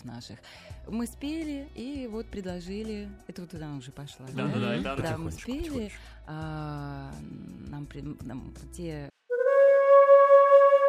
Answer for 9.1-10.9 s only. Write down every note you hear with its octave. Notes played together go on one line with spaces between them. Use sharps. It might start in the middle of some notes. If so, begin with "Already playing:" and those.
B4
C5
C#5